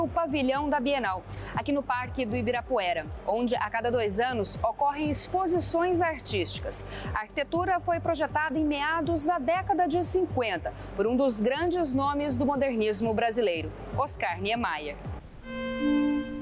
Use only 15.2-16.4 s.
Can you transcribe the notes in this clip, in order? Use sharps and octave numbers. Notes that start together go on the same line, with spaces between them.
A#3 C5
D4